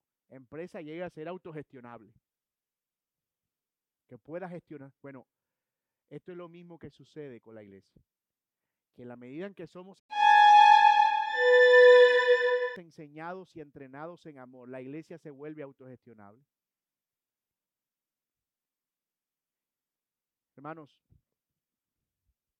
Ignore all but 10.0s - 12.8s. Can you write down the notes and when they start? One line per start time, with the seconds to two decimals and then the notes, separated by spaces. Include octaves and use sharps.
10.17 G#5 A5
11.30 B4 A6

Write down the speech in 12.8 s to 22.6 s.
enseñados y entrenados en amor, la iglesia se vuelve autogestionable. Hermanos,